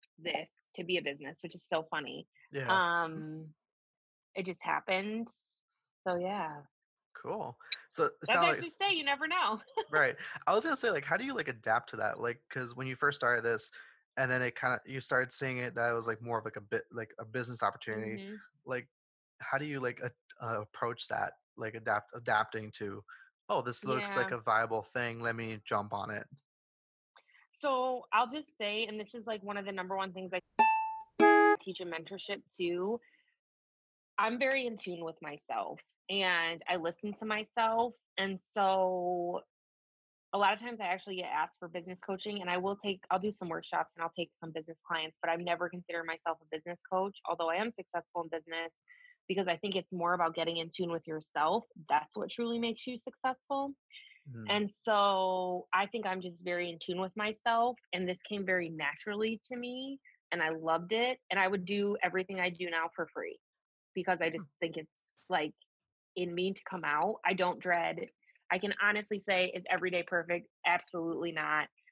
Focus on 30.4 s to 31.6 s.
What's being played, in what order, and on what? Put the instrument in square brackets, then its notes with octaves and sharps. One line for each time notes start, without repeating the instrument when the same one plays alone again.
[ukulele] A5
[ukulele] E4 [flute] G#4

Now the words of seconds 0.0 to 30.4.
this to be a business, which is so funny. Yeah, Um, it just happened. So yeah, cool. So that's what like say. You never know. Right. I was gonna say, like, how do you like adapt to that? Like, because when you first started this, and then it kind of you started seeing it that it was like more of like a bit like a business opportunity. hmm Like, how do you like a, uh, approach that? Like, adapt adapting to, oh, this looks like a viable thing. Let me jump on it. So I'll just say, and this is like one of the number one things I